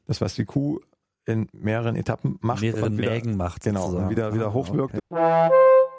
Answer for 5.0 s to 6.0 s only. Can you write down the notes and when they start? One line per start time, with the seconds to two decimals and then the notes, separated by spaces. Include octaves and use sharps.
5.13 E3
5.50 C5